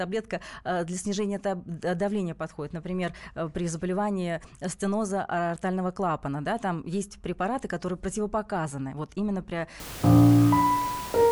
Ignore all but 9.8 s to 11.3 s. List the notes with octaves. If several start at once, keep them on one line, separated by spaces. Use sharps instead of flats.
A#1
B5
A#4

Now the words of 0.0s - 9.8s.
таблетка э, для снижения давления подходит. Например, э, при заболевании стеноза артериального клапана, да, там есть препараты, которые противопоказаны. Вот именно при,